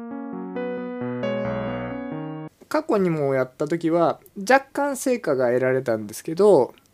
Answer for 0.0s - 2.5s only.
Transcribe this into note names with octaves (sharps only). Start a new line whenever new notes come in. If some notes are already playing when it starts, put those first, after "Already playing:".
Already playing: A#3
C#4
F#3
B3 B4
B3
B2
G#3 C#5
B1
B3
C#4
D#3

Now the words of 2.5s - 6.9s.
過去にもやった時は若干成果が得られたんですけど